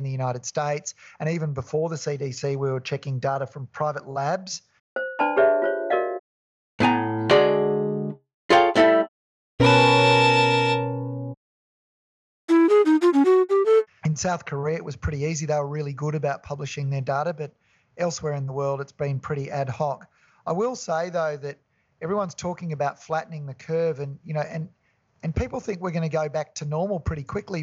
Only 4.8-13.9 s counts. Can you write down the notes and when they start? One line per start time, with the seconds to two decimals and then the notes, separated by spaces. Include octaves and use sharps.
4.96 C5
5.19 D4 B4 D5 A5 B5 C6
5.36 G4 G#4 B4 C#5 D5 E5
5.62 F4 C5 C#5
5.90 F#4 A#4 D5 D#5 F5
6.80 A2 B3 G#5 A#5
7.31 D3 G#3 F#4 G#4 D5
8.50 F4 G#4 A4 C#5 F5 G5
8.75 G3 A3 E4 A4 E5
9.60 B2 C#4 A#4 B4 A5
12.49 E4
12.69 G#4
12.86 D#4
13.02 F4
13.14 C#4
13.25 F#4
13.50 G4
13.65 A4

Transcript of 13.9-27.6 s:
In South Korea, it was pretty easy. They were really good about publishing their data, but elsewhere in the world, it's been pretty ad hoc. I will say though that everyone's talking about flattening the curve, and you know, and and people think we're going to go back to normal pretty quickly.